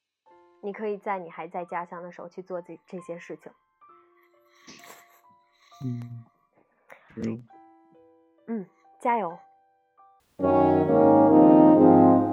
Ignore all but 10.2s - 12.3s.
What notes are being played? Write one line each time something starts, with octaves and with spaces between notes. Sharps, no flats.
F#2 D#3 F#3 C#4
G#2 D#3 A#3 C#4
D#2 C#3 F3 C4 D#4
G#2 F3 G#3 C4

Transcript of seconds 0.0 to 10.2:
你可以在你还在家乡的时候去做这这些事情。嗯，嗯，嗯，加油。